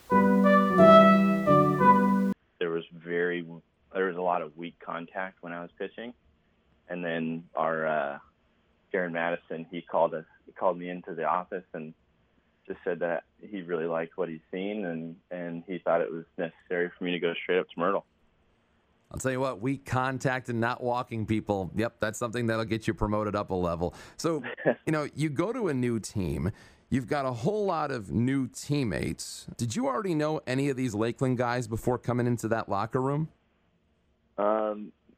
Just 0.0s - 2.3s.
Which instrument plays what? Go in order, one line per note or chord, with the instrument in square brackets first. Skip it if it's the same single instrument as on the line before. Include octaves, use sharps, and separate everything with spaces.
[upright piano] G3 B3 [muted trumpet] B4
[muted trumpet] D5
[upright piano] F#3
[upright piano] E3 G3 [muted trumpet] E5
[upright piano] D3 F#3 [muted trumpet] D5
[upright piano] G3 B3 [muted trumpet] B4